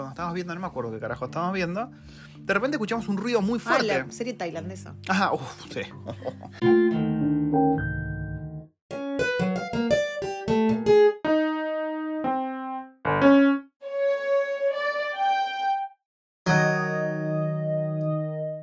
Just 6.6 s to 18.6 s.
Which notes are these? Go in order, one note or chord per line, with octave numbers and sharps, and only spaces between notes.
A#2 A3 F4 G5
D2 D#3
D4
C#4 A#4 G5
C2 G#2 G6
C#4
B4
F#3
F5
A#3
D5
G4
A3
A#2
G#4
D#4
C4
G1
C#4
C#5
D5
G5
D#3 F#3 D#5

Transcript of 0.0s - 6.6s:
cuando estábamos viendo, no me acuerdo qué carajo estábamos viendo. De repente escuchamos un ruido muy Ah, fuerte. la serie tailandesa. Ajá, uff, sí.